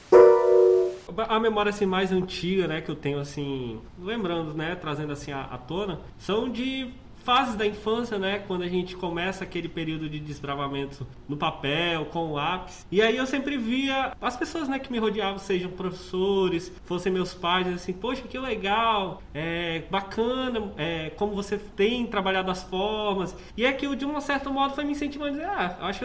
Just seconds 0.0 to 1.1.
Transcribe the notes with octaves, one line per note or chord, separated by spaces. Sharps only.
F#4 A#4 B4 D5 E5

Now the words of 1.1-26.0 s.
A memória assim, mais antiga né, que eu tenho assim, lembrando, né, trazendo assim à, tona, são de fases da infância, né? Quando a gente começa aquele período de desbravamento no papel, com o lápis. E aí eu sempre via as pessoas, né, que me rodeavam, sejam professores, fossem meus pais, assim, poxa, que legal, é bacana, é, como você tem trabalhado as formas. E é que de um certo modo, foi me incentivando a dizer, ah, acho que